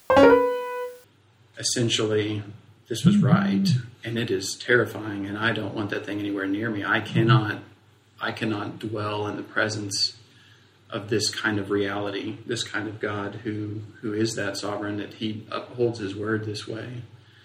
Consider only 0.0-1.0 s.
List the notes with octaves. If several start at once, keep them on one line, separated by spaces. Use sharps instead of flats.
C5
C#4
A#4
B4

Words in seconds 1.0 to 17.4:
essentially this was right and it is terrifying and I don't want that thing anywhere near me. I cannot I cannot dwell in the presence of this kind of reality this kind of God who who is that sovereign that he upholds his word this way.